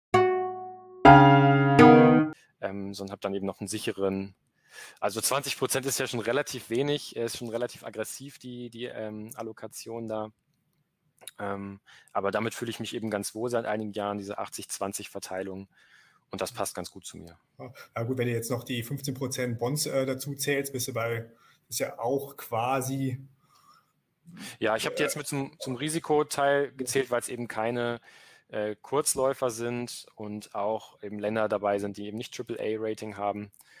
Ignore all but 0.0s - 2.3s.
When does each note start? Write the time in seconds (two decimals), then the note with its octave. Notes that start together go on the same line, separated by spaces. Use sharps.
0.14 F#4
1.05 C#3 D4 F5 G5 A5 F6
1.79 D#3 B3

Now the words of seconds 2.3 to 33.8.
ähm, sondern habe dann eben noch einen sicheren also 20 Prozent ist ja schon relativ wenig, ist schon relativ aggressiv, die, die ähm, Allokation da. Ähm, aber damit fühle ich mich eben ganz wohl seit einigen Jahren, diese 80-20-Verteilung. Und das passt ganz gut zu mir. Ja, gut, wenn du jetzt noch die 15% Bonds äh, dazu zählst, bist du bei, ist ja auch quasi. Ja, ich habe die jetzt mit zum, zum Risikoteil gezählt, weil es eben keine äh, Kurzläufer sind und auch eben Länder dabei sind, die eben nicht AAA-Rating haben.